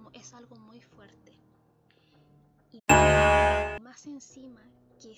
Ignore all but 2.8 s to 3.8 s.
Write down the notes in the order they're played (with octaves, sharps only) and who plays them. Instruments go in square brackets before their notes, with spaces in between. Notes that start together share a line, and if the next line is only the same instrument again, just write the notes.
[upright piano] D2 [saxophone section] G#3 [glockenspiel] E7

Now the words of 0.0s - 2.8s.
es algo muy fuerte. Y